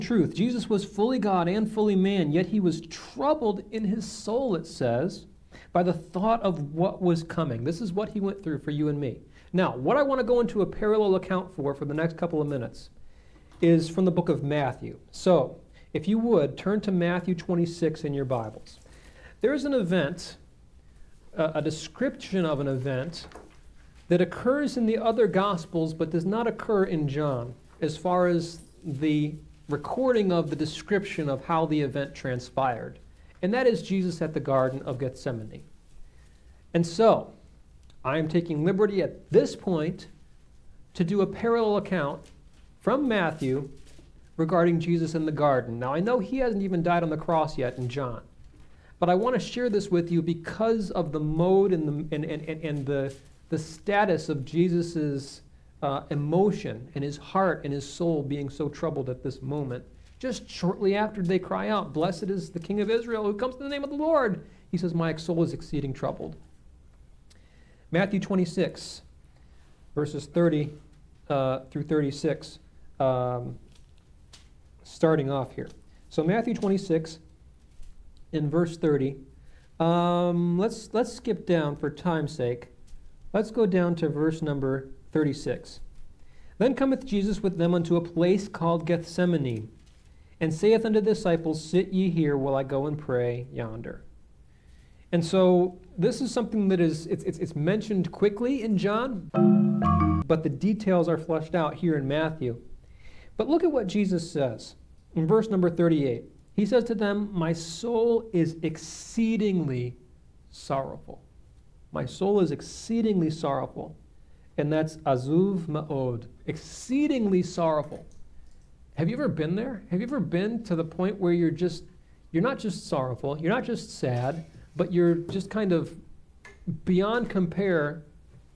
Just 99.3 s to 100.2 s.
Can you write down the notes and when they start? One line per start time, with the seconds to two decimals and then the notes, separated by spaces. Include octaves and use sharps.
99.34 D3 F3 G#3 F4
99.82 F2 E3 C#6 D6
100.00 D#4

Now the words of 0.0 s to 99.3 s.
truth. Jesus was fully God and fully man, yet he was troubled in his soul, it says, by the thought of what was coming. This is what he went through for you and me. Now, what I want to go into a parallel account for for the next couple of minutes is from the book of Matthew. So, if you would, turn to Matthew 26 in your Bibles. There's an event, a description of an event that occurs in the other Gospels but does not occur in John as far as the recording of the description of how the event transpired. And that is Jesus at the Garden of Gethsemane. And so, I am taking liberty at this point to do a parallel account from Matthew regarding Jesus in the garden. Now, I know he hasn't even died on the cross yet in John, but I want to share this with you because of the mode and the, and, and, and, the, the status of Jesus' uh, emotion and his heart and his soul being so troubled at this moment. Just shortly after they cry out, Blessed is the King of Israel who comes in the name of the Lord, he says, My soul is exceeding troubled. Matthew 26, verses 30 uh, through 36, um, starting off here. So, Matthew 26, in verse 30. Um, let's, let's skip down for time's sake. Let's go down to verse number 36. Then cometh Jesus with them unto a place called Gethsemane, and saith unto the disciples, Sit ye here while I go and pray yonder. And so this is something that is it's, it's, it's mentioned quickly in John,